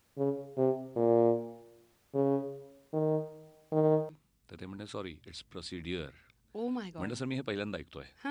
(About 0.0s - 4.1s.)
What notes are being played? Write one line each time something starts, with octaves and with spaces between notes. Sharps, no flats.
C#3
C3
A#2
C#3
D#3
D#3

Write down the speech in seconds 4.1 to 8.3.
तर ते म्हणते सॉरी इट्स गॉड म्हणलं सर मी हे पहिल्यांदा ऐकतोय.